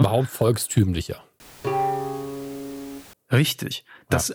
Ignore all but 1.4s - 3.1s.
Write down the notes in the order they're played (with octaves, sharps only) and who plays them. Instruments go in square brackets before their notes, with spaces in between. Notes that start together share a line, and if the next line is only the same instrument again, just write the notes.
[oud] C#3 G4